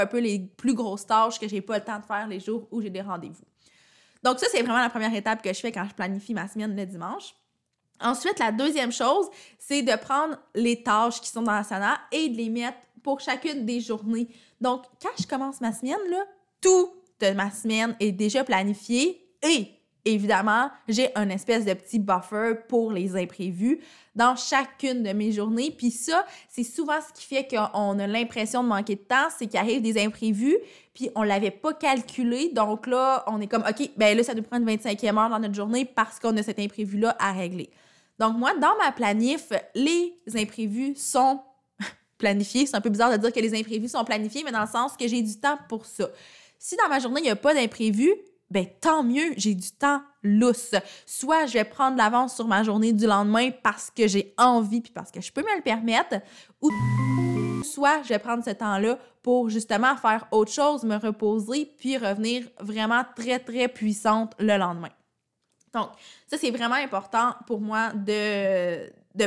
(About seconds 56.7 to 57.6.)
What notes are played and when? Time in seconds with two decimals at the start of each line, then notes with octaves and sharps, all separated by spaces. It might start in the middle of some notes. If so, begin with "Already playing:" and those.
Already playing: G#3 B5
56.79 B2
56.98 C4 C6
57.18 F4
57.36 G#3 D6